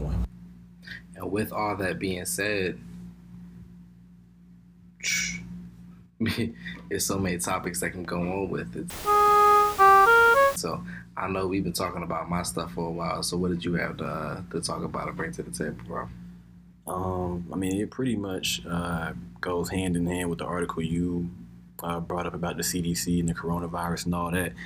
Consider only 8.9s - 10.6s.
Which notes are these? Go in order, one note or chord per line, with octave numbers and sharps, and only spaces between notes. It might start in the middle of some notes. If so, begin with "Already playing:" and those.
G#4
G4
A#4
C#5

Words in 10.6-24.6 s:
So I know we've been talking about my stuff for a while. So what did you have to, uh, to talk about or bring to the table, bro? Um, I mean, it pretty much uh, goes hand in hand with the article you uh, brought up about the CDC and the coronavirus and all that.